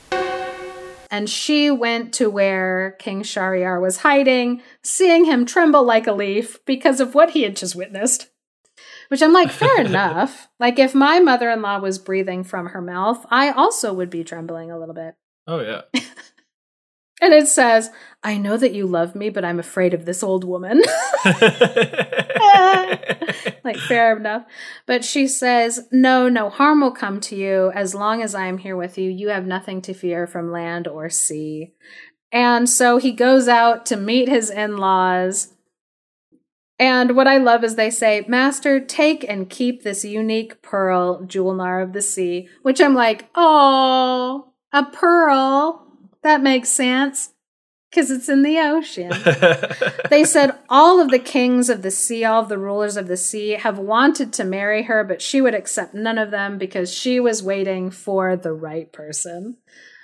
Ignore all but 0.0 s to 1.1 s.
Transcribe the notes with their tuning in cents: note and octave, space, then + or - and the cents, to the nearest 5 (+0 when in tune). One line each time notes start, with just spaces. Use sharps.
F#4 +0 C5 +5 F#5 +25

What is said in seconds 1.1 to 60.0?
And she went to where King Shahryar was hiding, seeing him tremble like a leaf because of what he had just witnessed. Which I'm like, fair enough. Like, if my mother in law was breathing from her mouth, I also would be trembling a little bit. Oh, yeah. and it says, I know that you love me, but I'm afraid of this old woman. like, fair enough. But she says, No, no harm will come to you. As long as I am here with you, you have nothing to fear from land or sea. And so he goes out to meet his in laws. And what I love is they say, Master, take and keep this unique pearl, Julnar of the sea, which I'm like, oh, a pearl. That makes sense because it's in the ocean. they said all of the kings of the sea, all of the rulers of the sea have wanted to marry her, but she would accept none of them because she was waiting for the right person.